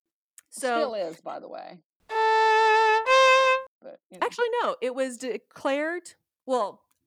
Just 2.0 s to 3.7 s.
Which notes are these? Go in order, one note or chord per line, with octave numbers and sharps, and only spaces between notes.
A4
C5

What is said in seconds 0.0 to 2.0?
So Still is, by the way.